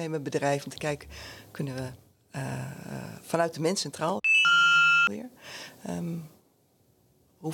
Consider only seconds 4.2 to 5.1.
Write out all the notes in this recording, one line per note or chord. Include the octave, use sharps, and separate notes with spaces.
E7
F#7
F6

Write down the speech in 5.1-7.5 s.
weer, ehm, hoe